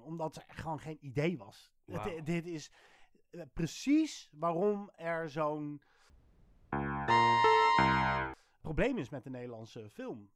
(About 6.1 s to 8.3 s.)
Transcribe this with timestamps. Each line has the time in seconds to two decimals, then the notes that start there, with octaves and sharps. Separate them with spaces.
6.72 C#2
7.08 A#2 A#5 C6 A6
7.44 A4
7.78 C2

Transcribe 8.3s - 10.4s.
probleem is met de Nederlandse film.